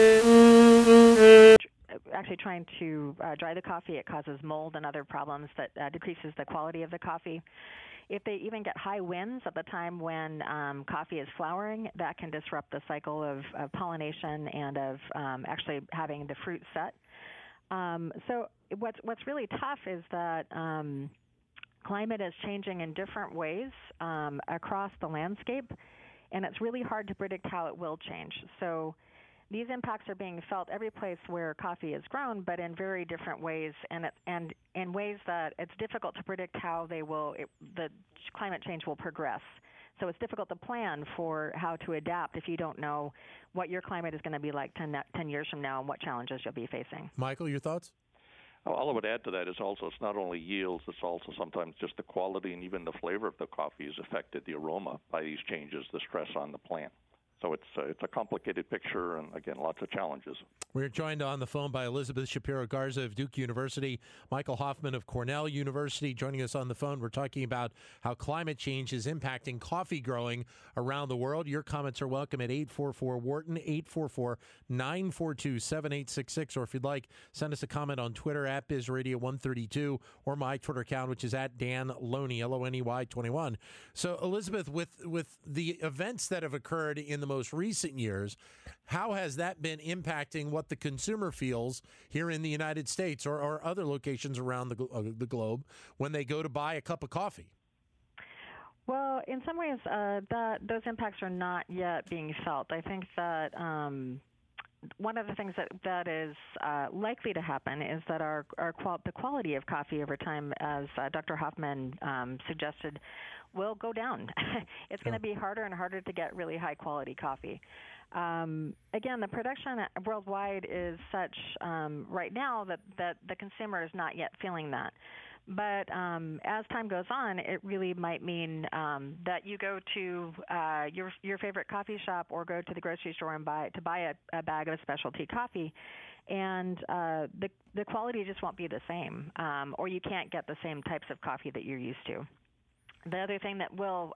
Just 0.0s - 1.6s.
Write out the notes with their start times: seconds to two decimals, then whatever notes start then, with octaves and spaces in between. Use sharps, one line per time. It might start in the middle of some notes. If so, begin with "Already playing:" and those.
Already playing: A3
0.24 A#3
0.86 A#3
1.18 A3